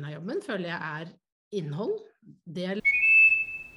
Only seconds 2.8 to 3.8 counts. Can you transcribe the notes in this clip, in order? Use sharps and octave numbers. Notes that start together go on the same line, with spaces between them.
C#7
D#7
E7